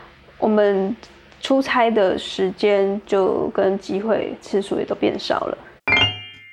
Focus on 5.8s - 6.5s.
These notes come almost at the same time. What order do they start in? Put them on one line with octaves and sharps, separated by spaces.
D7 C7 G7 F7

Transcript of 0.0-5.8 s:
我们。出差的时间就跟机会次数也都变少了。